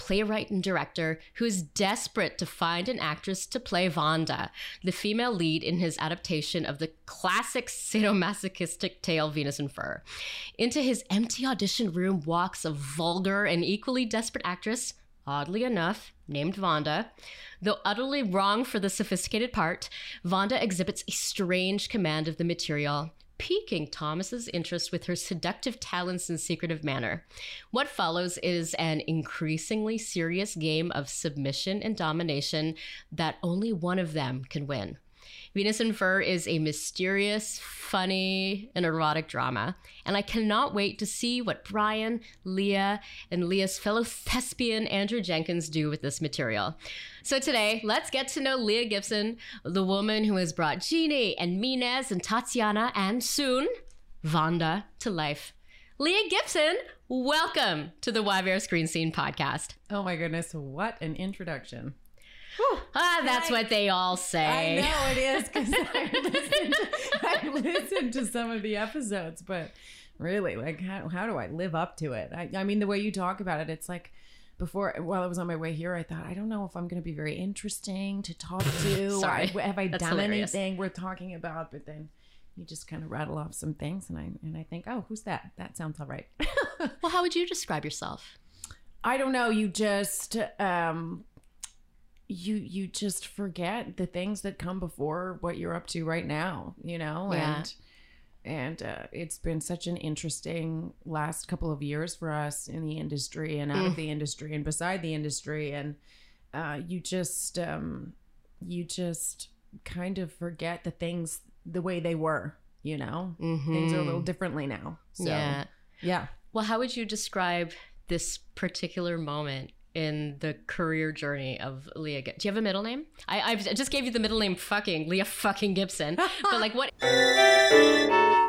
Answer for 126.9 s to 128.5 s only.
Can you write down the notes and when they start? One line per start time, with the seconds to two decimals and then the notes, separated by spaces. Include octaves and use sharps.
127.02 C3 F#3 C4 B4 A6 B6
127.36 G4 E5 G5
127.71 A2 G#3 D4 A4
128.10 F#4 A4 A#5